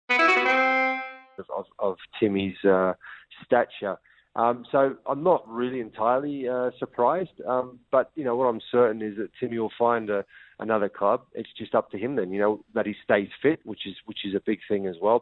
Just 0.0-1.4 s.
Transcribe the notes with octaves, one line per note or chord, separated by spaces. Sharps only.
B3
E4
F#4
B3
C4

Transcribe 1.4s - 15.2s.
of of, of Timmy's uh, stature. Um, so I'm not really entirely uh, surprised, um, but you know what I'm certain is that Timmy will find a, another club. It's just up to him then, you know, that he stays fit, which is which is a big thing as well